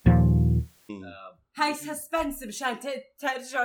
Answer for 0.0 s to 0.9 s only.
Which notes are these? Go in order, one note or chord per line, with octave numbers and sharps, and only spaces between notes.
D#2 A#2 F3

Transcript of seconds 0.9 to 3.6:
آه، هاي suspense مشان ت- ترجعوا